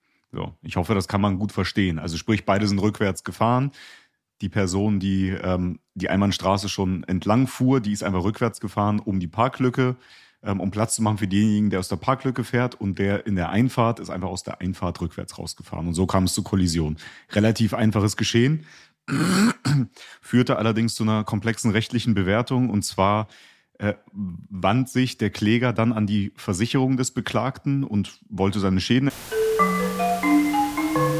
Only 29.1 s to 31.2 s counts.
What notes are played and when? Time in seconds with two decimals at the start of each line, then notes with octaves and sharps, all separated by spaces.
29.32 A4
29.59 F#3
29.79 B4
29.99 F5
30.23 D4
30.53 G#5
30.77 D#4
30.96 D3